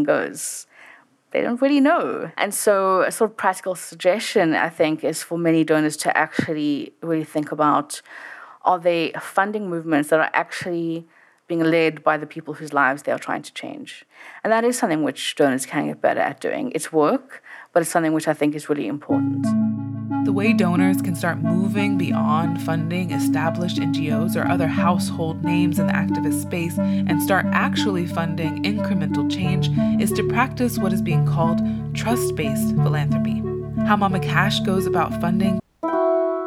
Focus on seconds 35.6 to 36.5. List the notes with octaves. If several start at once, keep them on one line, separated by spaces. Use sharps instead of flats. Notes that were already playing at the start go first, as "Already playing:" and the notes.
E4
G5
F#4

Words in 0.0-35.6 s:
goes? They don't really know. And so, a sort of practical suggestion, I think, is for many donors to actually really think about are they funding movements that are actually being led by the people whose lives they are trying to change. And that is something which donors can get better at doing. It's work, but it's something which I think is really important. The way donors can start moving beyond funding established NGOs or other household names in the activist space and start actually funding incremental change is to practice what is being called trust based philanthropy. How Mama Cash goes about funding